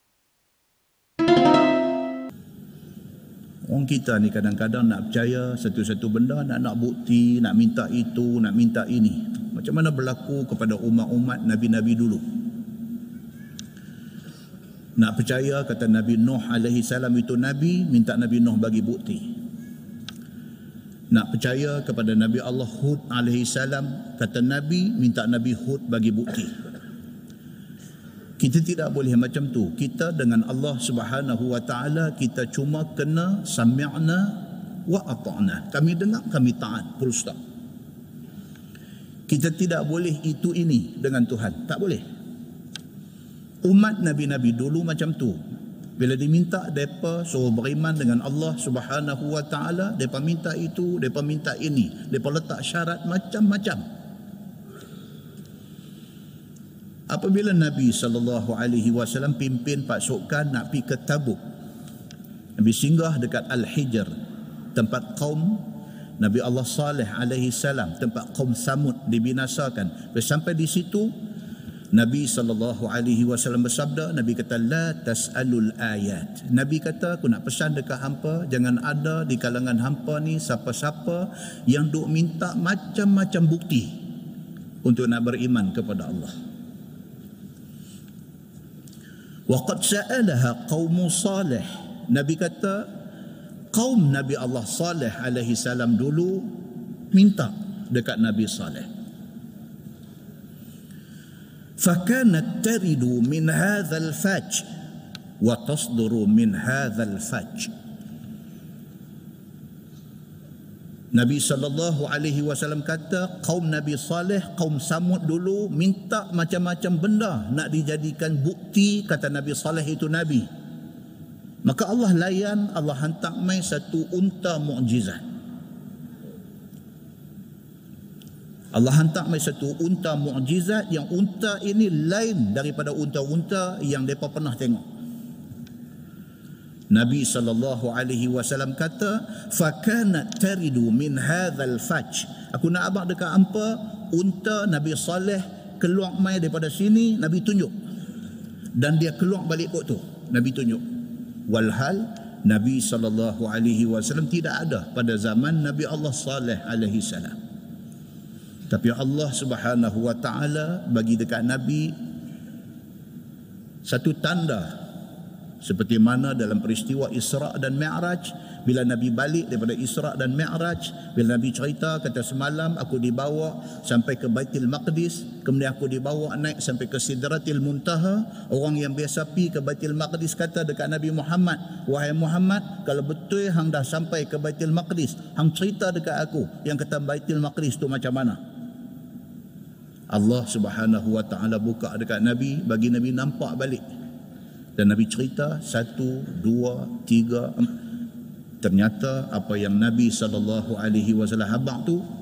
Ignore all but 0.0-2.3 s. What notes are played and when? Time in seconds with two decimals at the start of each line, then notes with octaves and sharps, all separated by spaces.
1.19 E4
1.28 F4
1.37 C4
1.45 D#4
1.54 E5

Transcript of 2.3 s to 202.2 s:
Orang kita ni kadang-kadang nak percaya satu-satu benda nak nak bukti, nak minta itu, nak minta ini. Macam mana berlaku kepada umat-umat nabi-nabi dulu? Nak percaya kata Nabi Nuh alaihi salam itu nabi, minta Nabi Nuh bagi bukti percaya kepada Nabi Allah Hud alaihi salam kata Nabi minta Nabi Hud bagi bukti. Kita tidak boleh macam tu. Kita dengan Allah Subhanahu wa taala kita cuma kena sami'na wa ata'na. Kami dengar kami taat. Full stop. Kita tidak boleh itu ini dengan Tuhan. Tak boleh. Umat nabi-nabi dulu macam tu bila diminta depa suruh beriman dengan Allah Subhanahu wa taala, depa minta itu, depa minta ini, depa letak syarat macam-macam. Apabila Nabi sallallahu alaihi wasallam pimpin pasukan nak pergi ke Tabuk. Nabi singgah dekat Al-Hijr, tempat kaum Nabi Allah Saleh alaihi salam, tempat kaum Samud dibinasakan. Sampai di situ Nabi sallallahu alaihi wasallam bersabda Nabi kata la tasalul ayat. Nabi kata aku nak pesan dekat hampa jangan ada di kalangan hampa ni siapa-siapa yang duk minta macam-macam bukti untuk nak beriman kepada Allah. Waqad sa'alaha qaum salih. Nabi kata kaum Nabi Allah Saleh alaihi salam dulu minta dekat Nabi Saleh فكانت ترد من هذا الفج وتصدر من هذا الفج Nabi sallallahu alaihi wasallam kata kaum Nabi Saleh, kaum Samud dulu minta macam-macam benda nak dijadikan bukti kata Nabi Saleh itu nabi. Maka Allah layan, Allah hantar mai satu unta mukjizat. Allah hantar mai satu unta mukjizat yang unta ini lain daripada unta-unta yang depa pernah tengok. Nabi sallallahu alaihi wasallam kata, "Fa kanat taridu min hadzal faj." Aku nak abang dekat hampa unta Nabi Saleh keluar mai daripada sini, Nabi tunjuk. Dan dia keluar balik kot tu, Nabi tunjuk. Walhal Nabi sallallahu alaihi wasallam tidak ada pada zaman Nabi Allah Saleh alaihi salam. Tapi Allah Subhanahu wa taala bagi dekat nabi satu tanda seperti mana dalam peristiwa Isra dan Mi'raj bila Nabi balik daripada Isra dan Mi'raj bila Nabi cerita kata semalam aku dibawa sampai ke Baitul Maqdis kemudian aku dibawa naik sampai ke Sidratil Muntaha. Orang yang biasa pi ke Baitul Maqdis kata dekat Nabi Muhammad wahai Muhammad kalau betul hang dah sampai ke Baitul Maqdis hang cerita dekat aku yang kata Baitul Maqdis tu macam mana Allah Subhanahu wa taala buka dekat Nabi bagi Nabi nampak balik. Dan Nabi cerita satu, dua, tiga, ternyata apa yang Nabi sallallahu alaihi wasallam habaq tu